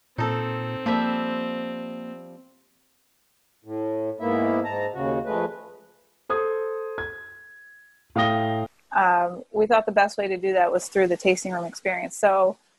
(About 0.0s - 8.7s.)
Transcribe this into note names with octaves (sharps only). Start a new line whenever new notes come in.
A#2 C4 D#4 A4
F3 G3 A#3 E5
A2
G#2 A#3 B3 E4 E5
G#2 A5 A#5
D#2 C#3 F#4
F2 G#3 A3 B4
A4 C5 D#6 G#6
G#6
A2 F5 G5 D#6 A#6 G7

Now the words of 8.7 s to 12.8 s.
um, we thought the best way to do that was through the tasting room experience. So